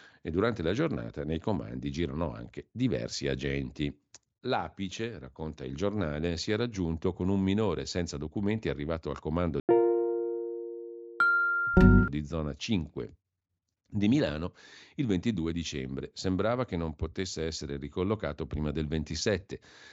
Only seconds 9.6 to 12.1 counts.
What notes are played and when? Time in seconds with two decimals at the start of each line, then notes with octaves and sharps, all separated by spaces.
9.69 F4 A#4
11.20 F6
11.77 G1 F#3 E4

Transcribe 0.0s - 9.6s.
e durante la giornata nei comandi girano anche diversi agenti. L'apice, racconta il giornale, si è raggiunto con un minore senza documenti arrivato al comando